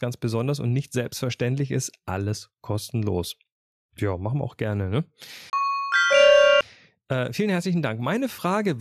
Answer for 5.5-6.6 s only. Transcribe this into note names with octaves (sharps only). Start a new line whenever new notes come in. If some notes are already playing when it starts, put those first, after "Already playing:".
C#6
F6 G6 B6
C#5 D5 F6 D7 F7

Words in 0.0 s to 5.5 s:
ganz besonders und nicht selbstverständlich ist, alles kostenlos. Ja, machen wir auch gerne, ne?